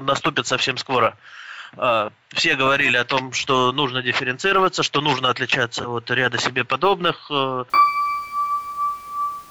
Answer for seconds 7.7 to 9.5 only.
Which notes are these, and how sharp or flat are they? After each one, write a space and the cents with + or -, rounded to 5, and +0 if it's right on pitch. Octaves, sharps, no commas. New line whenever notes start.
D6 -20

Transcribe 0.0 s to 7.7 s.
наступит совсем скоро. А, все говорили о том, что нужно дифференцироваться, что нужно отличаться от ряда себе подобных.